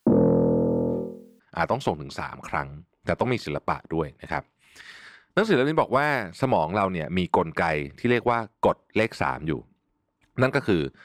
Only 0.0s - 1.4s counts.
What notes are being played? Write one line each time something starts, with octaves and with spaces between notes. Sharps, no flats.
E1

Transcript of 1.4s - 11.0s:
อาจต้องส่งถึง 3 ครั้ง แต่ต้องมีศิลปะด้วยนะครับหนังสือเล่มนี้บอกว่าสมองเราเนี่ยมีกลไก ที่เรียกว่ากฎเลข 3 อยู่ นั่นก็คือ